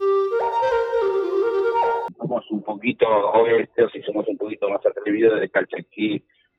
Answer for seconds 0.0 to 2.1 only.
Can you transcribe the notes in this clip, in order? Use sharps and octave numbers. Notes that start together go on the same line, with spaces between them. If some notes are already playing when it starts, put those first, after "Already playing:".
Already playing: G4
A#4
A#5
A#5
C5
A#4
A#4
G4
G4
F4
G4
A#4
G4
A#4
A#5
A#4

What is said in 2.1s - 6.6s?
somos un poquito oeste, o si somos un poquito más atrevidos de Calchaquí